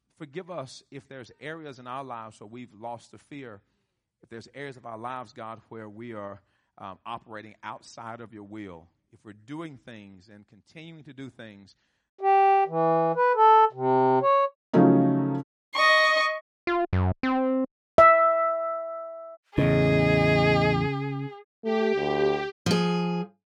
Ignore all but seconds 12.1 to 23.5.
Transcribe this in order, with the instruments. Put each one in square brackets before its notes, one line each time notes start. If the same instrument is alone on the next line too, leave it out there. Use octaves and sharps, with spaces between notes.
[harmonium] G4
E3
B4
A4
C3
C#5
[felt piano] C#3 F3 F#3 A3 C#4 D#4
[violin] D#5 C#6
[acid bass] F4
F#2
C4
[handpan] E5
[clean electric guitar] E2 A2 [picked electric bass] C#3 [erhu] G#4 [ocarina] D#5
[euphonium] A3 [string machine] G4
[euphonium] D2
[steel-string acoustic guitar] F3 G#4